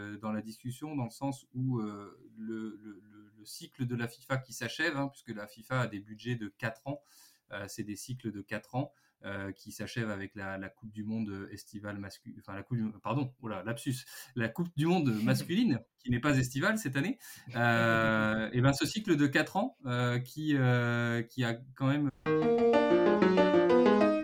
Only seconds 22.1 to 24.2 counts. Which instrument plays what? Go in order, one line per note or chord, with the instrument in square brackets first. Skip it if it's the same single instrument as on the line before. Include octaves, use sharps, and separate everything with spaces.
[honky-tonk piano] D#3
A#3
A#3
D4
F3
G#3
F#3
D4
F3
B3
G#3
D#4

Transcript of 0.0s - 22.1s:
dans la discussion, dans le sens où le, le, le, cycle de la FIFA qui s'achève, hein, puisque la FIFA a des budgets de 4 ans, c'est des cycles de 4 ans. Euh, qui s'achève avec la, la, Coupe du Monde estivale masculine, enfin la Coupe, du, pardon, voilà, lapsus, la Coupe du Monde masculine qui n'est pas estivale cette année. Euh, et ben ce cycle de quatre ans euh, qui euh, qui a quand même